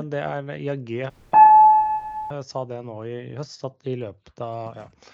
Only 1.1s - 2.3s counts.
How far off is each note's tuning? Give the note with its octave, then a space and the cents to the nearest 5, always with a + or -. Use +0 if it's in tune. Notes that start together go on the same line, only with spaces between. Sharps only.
A5 -35